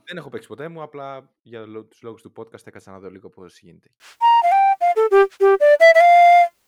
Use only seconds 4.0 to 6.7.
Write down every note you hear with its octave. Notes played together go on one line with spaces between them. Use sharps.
A#5
F5
G5
F5
A4
G4
G4
D5
E5
E5
F5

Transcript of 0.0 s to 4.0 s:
Δεν έχω παίξει ποτέ μου, απλά για τους λόγους του podcast έκανα να δω λίγο πώς γίνεται.